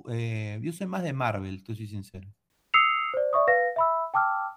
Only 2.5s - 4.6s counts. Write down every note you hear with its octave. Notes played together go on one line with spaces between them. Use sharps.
D#6 E6 C7 C#7 F7
C5 D5
D5 E5 C#6 D#6
B4 F5 A#6
E5 B5 E6
G5 A5 D6 E6 F6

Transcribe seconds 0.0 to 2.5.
Eh, yo soy más de Marvel, tú soy sincero.